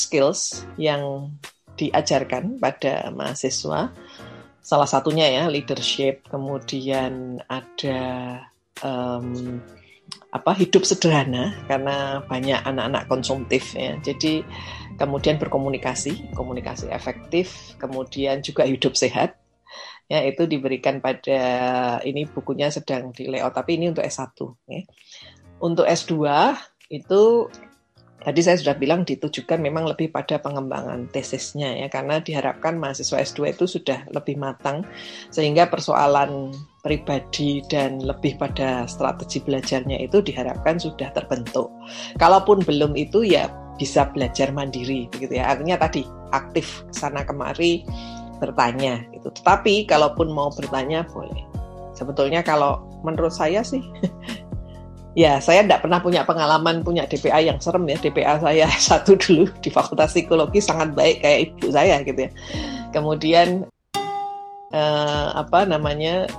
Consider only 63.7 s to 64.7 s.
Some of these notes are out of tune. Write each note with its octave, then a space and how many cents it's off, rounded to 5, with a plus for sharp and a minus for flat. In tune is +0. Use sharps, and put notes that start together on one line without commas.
G4 +45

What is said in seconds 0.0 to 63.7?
skills yang diajarkan pada mahasiswa salah satunya ya leadership kemudian ada um, apa hidup sederhana karena banyak anak-anak konsumtif ya. Jadi kemudian berkomunikasi, komunikasi efektif, kemudian juga hidup sehat. Ya, itu diberikan pada ini bukunya sedang di layout tapi ini untuk S1 ya. Untuk S2 itu Tadi saya sudah bilang ditujukan memang lebih pada pengembangan tesisnya ya karena diharapkan mahasiswa S2 itu sudah lebih matang sehingga persoalan pribadi dan lebih pada strategi belajarnya itu diharapkan sudah terbentuk. Kalaupun belum itu ya bisa belajar mandiri begitu ya. Artinya tadi aktif sana kemari bertanya itu. Tetapi kalaupun mau bertanya boleh. Sebetulnya kalau menurut saya sih Ya, saya tidak pernah punya pengalaman punya DPA yang serem ya. DPA saya satu dulu di Fakultas Psikologi sangat baik kayak ibu saya gitu ya. Kemudian